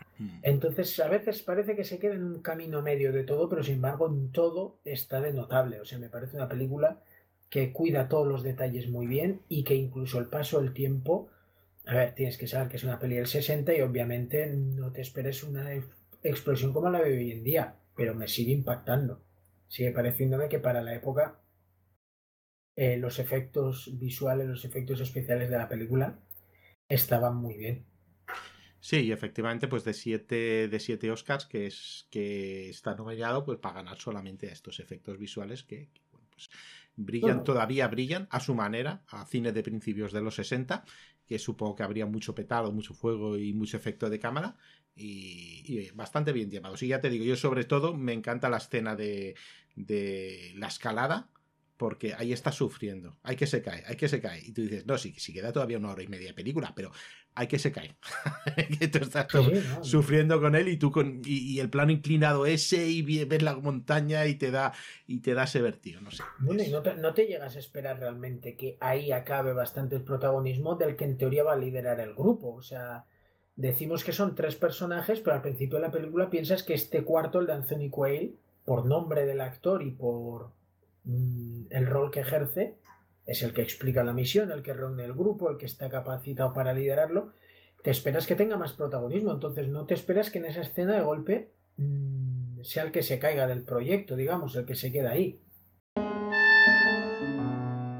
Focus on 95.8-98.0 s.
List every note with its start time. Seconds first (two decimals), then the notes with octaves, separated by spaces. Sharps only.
95.96 G#3
96.32 A5
96.67 G#3
96.86 A3
97.03 A3
97.21 C#3
97.38 B2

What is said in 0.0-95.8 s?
Hmm. Entonces a veces parece que se queda en un camino medio de todo, pero sin embargo en todo está de notable, o sea, me parece una película que cuida todos los detalles muy bien y que incluso el paso del tiempo a ver, tienes que saber que es una peli del 60 y obviamente no te esperes una explosión como la de hoy en día, pero me sigue impactando. Sigue pareciéndome que para la época eh, los efectos visuales, los efectos especiales de la película estaban muy bien. Sí, efectivamente, pues de siete, de siete Oscars que es que está nominado pues para ganar solamente a estos efectos visuales que, pues, brillan, todavía brillan a su manera, a cine de principios de los 60, que supongo que habría mucho petado, mucho fuego y mucho efecto de cámara, y, bastante bien llevados. Y ya te digo, yo sobre todo me encanta la escena de, de la escalada, porque ahí está sufriendo. Hay que se cae, hay que se cae. Y tú dices, no, sí, si queda todavía una hora y media de película, pero hay que se cae. que tú estás sufriendo con él y tú con, y, el plano inclinado ese y ves la montaña y te da, y te da ese vertigo, no sé. Bueno, y no te, no te llegas a esperar realmente que ahí acabe bastante el protagonismo del que en teoría va a liderar el grupo. O sea, decimos que son tres personajes, pero al principio de la película piensas que este cuarto, el de Anthony Quayle, por nombre del actor y por el rol que ejerce, es el que explica la misión, el que reúne el grupo, el que está capacitado para liderarlo, te esperas que tenga más protagonismo, entonces no te esperas que en esa escena de golpe mm, sea el que se caiga del proyecto, digamos, el que se queda ahí.